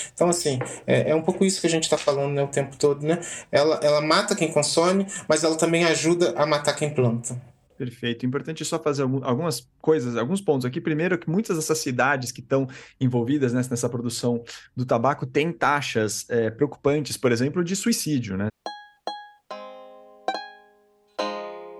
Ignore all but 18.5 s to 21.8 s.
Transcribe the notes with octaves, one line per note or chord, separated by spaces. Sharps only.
G#5
G#5
G#3 C4
G5
G#5
F3 G#3 D#4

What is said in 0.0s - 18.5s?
Então, assim, é, é um pouco isso que a gente está falando né, o tempo todo, né? Ela, ela mata quem consome, mas ela também ajuda a matar quem planta. Perfeito. Importante só fazer algumas coisas, alguns pontos aqui. Primeiro, que muitas dessas cidades que estão envolvidas nessa, nessa produção do tabaco têm taxas é, preocupantes, por exemplo, de suicídio, né?